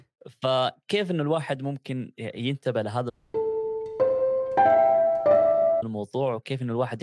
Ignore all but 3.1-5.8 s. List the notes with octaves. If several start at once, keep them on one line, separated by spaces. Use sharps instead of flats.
A4
C5
G5
E5
D5
E5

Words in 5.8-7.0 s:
الموضوع وكيف إنه الواحد